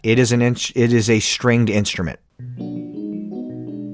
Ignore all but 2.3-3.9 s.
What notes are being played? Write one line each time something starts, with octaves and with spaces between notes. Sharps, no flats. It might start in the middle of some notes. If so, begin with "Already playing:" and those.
B2
F#3 A#3 D4 F#4
F3
G#3 D#4
F3
B3 D#4 F#4
B2
G#3 D4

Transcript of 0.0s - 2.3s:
It is an in- it is a stringed instrument.